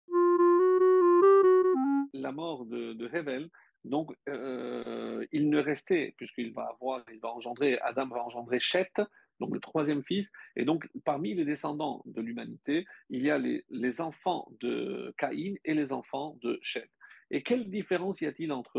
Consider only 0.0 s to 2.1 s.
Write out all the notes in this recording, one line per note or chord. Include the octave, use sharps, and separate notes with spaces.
F4
F4
F#4
F#4
F4
G4
F#4
F#4
C4
C#4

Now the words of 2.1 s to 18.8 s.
la mort de, de Hevel, donc il ne restait, puisqu'il va avoir, il va engendrer, Adam va engendrer Chet, donc le troisième fils. Et donc, parmi les descendants de l'humanité, il y a les, enfants de Caïn et les enfants de Shet. Et quelle différence y a-t-il entre